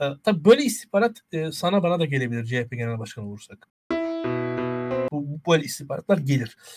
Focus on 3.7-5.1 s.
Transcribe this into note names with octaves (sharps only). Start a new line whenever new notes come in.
E4
B2
B2
C4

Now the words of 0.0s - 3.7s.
E, tabii böyle istihbarat e, sana bana da gelebilir CHP Genel Başkanı olursak.